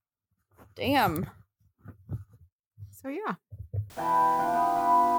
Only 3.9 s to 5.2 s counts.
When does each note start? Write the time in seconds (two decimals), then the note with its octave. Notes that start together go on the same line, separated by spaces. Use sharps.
3.97 B2 E3 G5 A5
4.39 D4 F4 G5
4.53 B3
4.76 F4 B4 B5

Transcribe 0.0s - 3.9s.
Damn. So yeah.